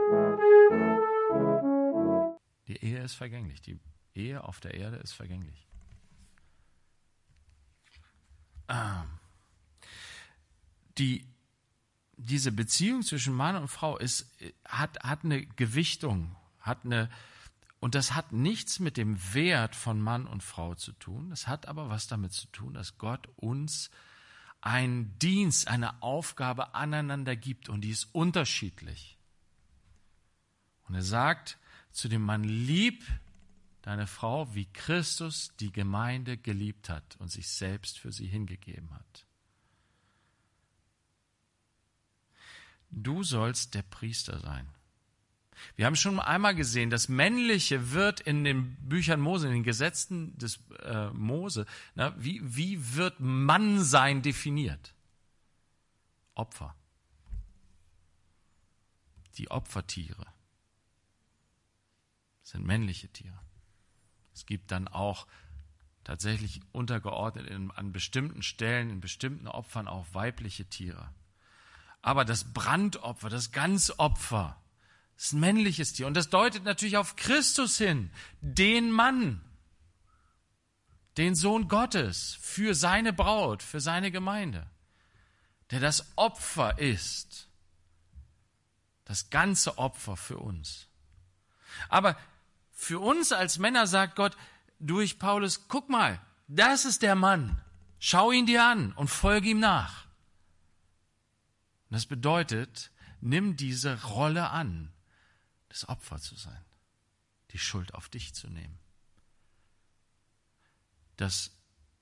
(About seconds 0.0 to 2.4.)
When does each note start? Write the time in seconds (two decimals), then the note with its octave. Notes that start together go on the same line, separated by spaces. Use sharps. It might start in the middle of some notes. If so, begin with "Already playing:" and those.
Already playing: G#4
0.08 A2 E3 G#3
0.39 G#4
0.70 F#2 E3 A3 A4
1.00 A4
1.30 C#2 C#3 E3 G#3 E4
1.62 C#4
1.92 F#2 D3 A3 E4